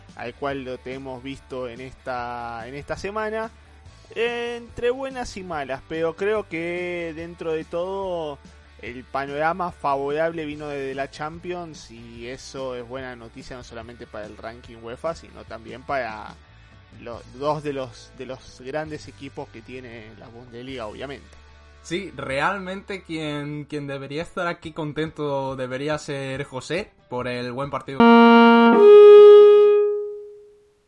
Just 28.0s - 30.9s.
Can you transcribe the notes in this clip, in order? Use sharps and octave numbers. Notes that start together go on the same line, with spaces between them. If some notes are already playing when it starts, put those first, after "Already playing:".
Already playing: A#3
G#4